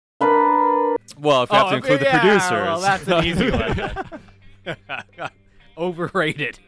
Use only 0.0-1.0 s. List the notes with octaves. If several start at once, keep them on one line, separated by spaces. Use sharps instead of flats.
D4 A#4 B4 F5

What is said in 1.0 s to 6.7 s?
Well, if you have to include yeah, the producers, Well, that's an easy one. Overrated.